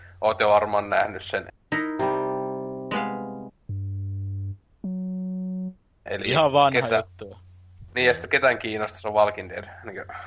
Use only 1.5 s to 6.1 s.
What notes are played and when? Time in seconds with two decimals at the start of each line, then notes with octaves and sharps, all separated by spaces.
1.72 D#4 E4 A#4
1.99 C3 G3
2.91 G#3 B3 F5
3.69 G2
4.84 F#3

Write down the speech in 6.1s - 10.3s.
Eli Ihan vanha ketä, juttu. Niin, ja sitten ketään kiinnostaa, se on Walking Dead. Niin,